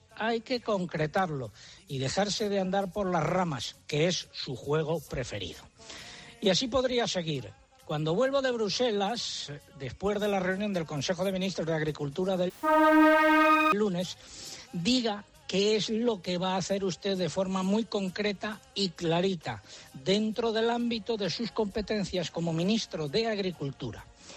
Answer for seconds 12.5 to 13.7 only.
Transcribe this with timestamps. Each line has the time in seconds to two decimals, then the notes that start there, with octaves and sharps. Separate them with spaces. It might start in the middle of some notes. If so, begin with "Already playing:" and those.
12.63 D#4
13.38 D#6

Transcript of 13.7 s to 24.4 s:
lunes, diga qué es lo que va a hacer usted de forma muy concreta y clarita dentro del ámbito de sus competencias como ministro de Agricultura.